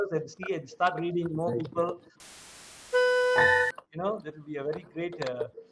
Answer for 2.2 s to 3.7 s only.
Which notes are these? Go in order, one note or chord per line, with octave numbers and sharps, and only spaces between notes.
B4
A5 A6 A#6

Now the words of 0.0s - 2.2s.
and see and start reading more people.